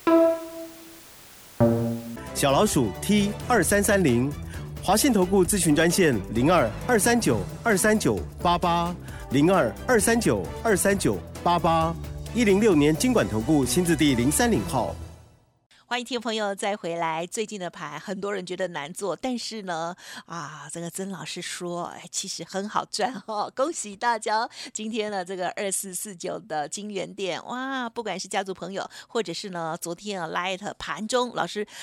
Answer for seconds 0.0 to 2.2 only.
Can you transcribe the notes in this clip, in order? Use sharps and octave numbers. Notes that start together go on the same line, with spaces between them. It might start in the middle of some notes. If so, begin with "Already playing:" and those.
E4
A#2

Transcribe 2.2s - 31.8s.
小老鼠 T 二三三零，华信投顾咨询专线零二二三九二三九八八零二二三九二三九八八一零六年经管投顾新字第零三零号。欢迎听众朋友再回来。最近的盘，很多人觉得难做，但是呢，啊，这个曾老师说，哎，其实很好赚哦。恭喜大家！今天呢，这个二四四九的金源店，哇，不管是家族朋友，或者是呢，昨天啊，Light 盘中老师